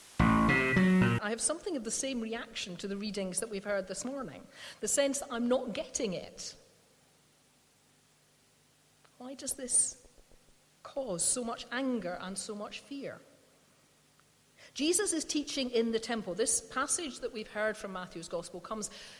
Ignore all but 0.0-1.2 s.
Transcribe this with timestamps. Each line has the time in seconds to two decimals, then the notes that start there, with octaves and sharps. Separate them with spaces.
0.19 A1
0.48 C3
0.76 F#3
1.01 A#2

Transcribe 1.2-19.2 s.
I have something of the same reaction to the readings that we've heard this morning the sense that I'm not getting it. Why does this cause so much anger and so much fear? Jesus is teaching in the temple. This passage that we've heard from Matthew's Gospel comes